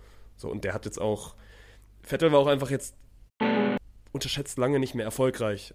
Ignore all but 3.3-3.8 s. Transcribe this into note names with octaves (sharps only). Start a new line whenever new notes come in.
B2 G3 A3 B3 D4
G#3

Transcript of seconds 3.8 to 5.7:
unterschätzt lange nicht mehr erfolgreich.